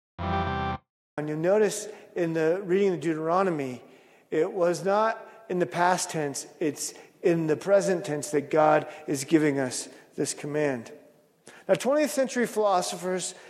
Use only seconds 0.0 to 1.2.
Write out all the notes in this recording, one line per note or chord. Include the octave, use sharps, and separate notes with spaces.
F2 E3 G3
G4
E2 C3 G3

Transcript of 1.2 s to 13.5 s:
And you'll notice in the reading of Deuteronomy, it was not in the past tense, it's in the present tense that God is giving us this command. Now, 20th century philosophers